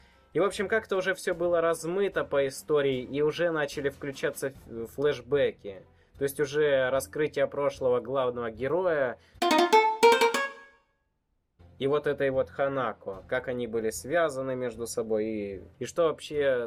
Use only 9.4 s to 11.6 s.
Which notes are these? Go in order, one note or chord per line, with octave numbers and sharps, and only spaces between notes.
F4
D#4
F4
A4
A#4
C5
A#4
C#5